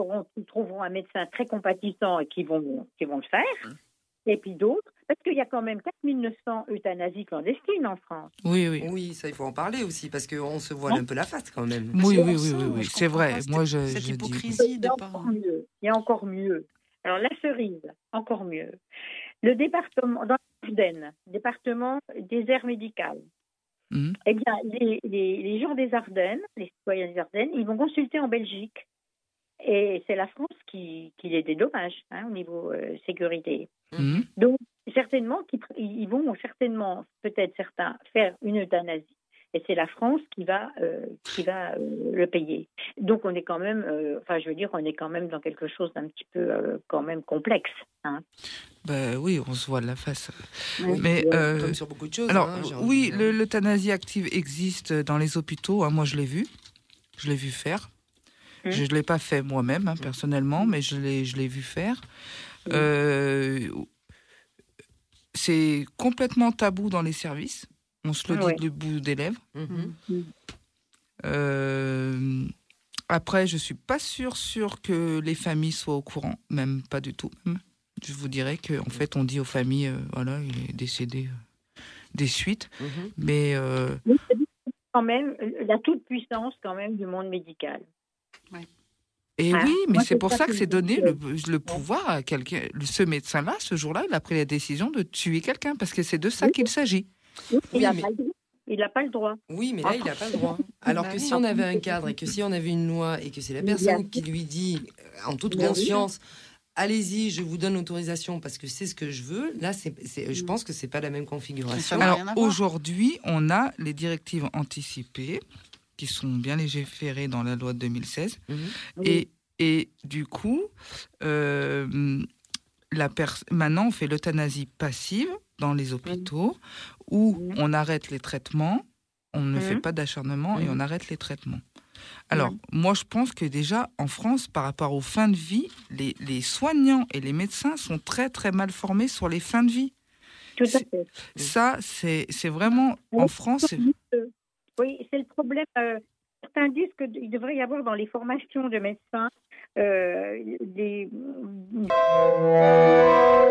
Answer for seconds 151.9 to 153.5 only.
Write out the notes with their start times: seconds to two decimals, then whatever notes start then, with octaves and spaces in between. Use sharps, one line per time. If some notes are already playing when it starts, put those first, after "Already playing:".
Already playing: C5 E5
152.08 E3
152.33 E3
152.54 E5
152.59 B3 D5 F#5
152.85 E4
152.98 C5 E5
153.11 B3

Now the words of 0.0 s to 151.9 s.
auront- qui trouveront un médecin très compatissant et qui vont, qui vont le faire, et puis d'autres, parce qu'il y a quand même 4900 euthanasies clandestines en France. Oui, oui. Oui, ça, il faut en parler aussi, parce qu'on se voile un peu la face quand même. Oui, oui, oui, oui, c'est vrai. Moi, je, cette je dis. hypocrisie. Il y de a pas- encore mieux. Il y a encore mieux. Alors la cerise, encore mieux. Le département, dans l'Ardenne, département des aires médicales, Mhm. eh bien, les, les, les gens des Ardennes, les citoyens des Ardennes, ils vont consulter en Belgique. Et c'est la France qui, qui les dédommage hein, au niveau euh, sécurité. Mhm. Donc, certainement, ils vont certainement, peut-être certains, faire une euthanasie. Et c'est la France qui va, euh, qui va euh, le payer. Donc, on est quand même, euh, enfin, je veux dire, on est quand même dans quelque chose d'un petit peu, euh, quand même, complexe. Hein. Bah oui, on se voit de la face. Oui, Mais euh, Comme sur beaucoup de choses. alors, hein, oui, l'euthanasie active existe dans les hôpitaux. hein, moi, je l'ai vu. Je l'ai vu faire. Mhm. Je ne l'ai pas fait moi-même, hein, personnellement, mais je l'ai, je l'ai vu faire. Mhm. Euh, c'est complètement tabou dans les services. On se le dit Ouais. du bout des lèvres. Mhm. Euh, après, je suis pas sûre, sûre que les familles soient au courant, même pas du tout. même. Je vous dirais que en fait, on dit aux familles, euh, voilà, il est décédé des suites, mais euh, quand même la toute puissance quand même du monde médical. Et Ah, oui, mais c'est pour ça ça que que c'est donné le, le pouvoir à quelqu'un. Ce médecin-là, ce jour-là, il a pris la décision de tuer quelqu'un parce que c'est de ça Oui. qu'il s'agit. Il Oui, n'a mais- pas, le droit. Il n'a pas le droit. Oui, mais là, il n'a pas le droit. Alors Bah que oui. si on avait un cadre et que si on avait une loi et que c'est la personne qui lui dit, euh, en toute oui. conscience, allez-y, je vous donne l'autorisation parce que c'est ce que je veux, là, c'est, je pense que c'est pas la même configuration. Alors aujourd'hui, on a les directives anticipées qui sont bien légiférées dans la loi de 2016. Mhm. Et, et du coup, euh, la maintenant, on fait l'euthanasie passive dans les hôpitaux où Mhm. on arrête les traitements, on ne Mhm. fait pas d'acharnement et Mhm. on arrête les traitements. Alors, moi, je pense que déjà, en France, par rapport aux fins de vie, les, les soignants et les médecins sont très, très mal formés sur les fins de vie. Tout à fait. Ça, c'est vraiment, en. France, Oui, c'est le problème. euh, certains disent qu'il devrait y avoir dans les formations de médecins euh, des- une